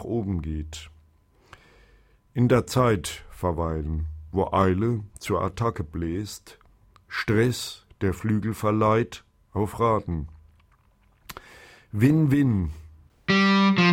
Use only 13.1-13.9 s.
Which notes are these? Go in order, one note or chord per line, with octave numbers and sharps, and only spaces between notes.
G3
F3